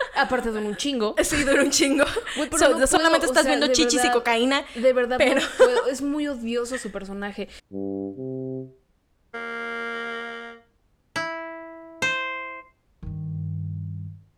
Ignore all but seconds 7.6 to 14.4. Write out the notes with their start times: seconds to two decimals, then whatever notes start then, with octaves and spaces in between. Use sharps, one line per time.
7.73 G2
8.18 C3
9.34 A#3
11.16 E4
12.02 C5
13.03 G2 D#3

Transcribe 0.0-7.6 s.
Aparte de un chingo. sí, dura un chingo. Güey, pero So- no puedo, solamente o estás sea, viendo chichis y cocaína. De verdad, pero... no puedo. Es muy odioso su personaje.